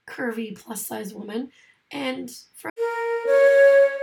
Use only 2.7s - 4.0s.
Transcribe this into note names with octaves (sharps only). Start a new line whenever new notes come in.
A#4
C#5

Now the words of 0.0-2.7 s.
curvy plus size woman, and for